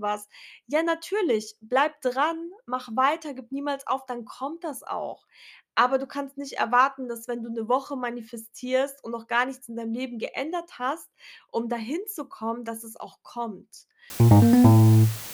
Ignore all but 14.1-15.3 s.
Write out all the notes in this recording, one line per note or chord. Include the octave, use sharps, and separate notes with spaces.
A#2
G#2
A#3
B3
A2